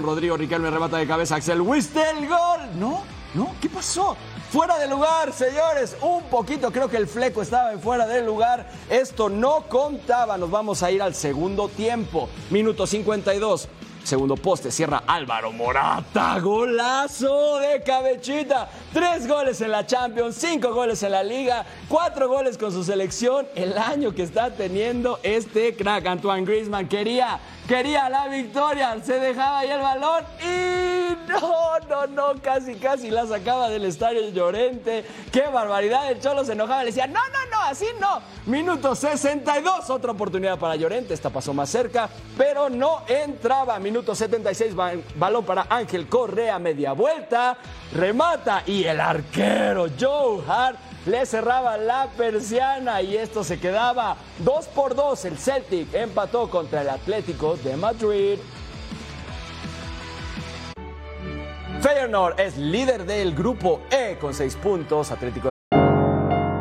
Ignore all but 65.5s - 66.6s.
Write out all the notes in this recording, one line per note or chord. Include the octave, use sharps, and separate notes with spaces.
F#1 F#2 D#3 G#3 F5
F5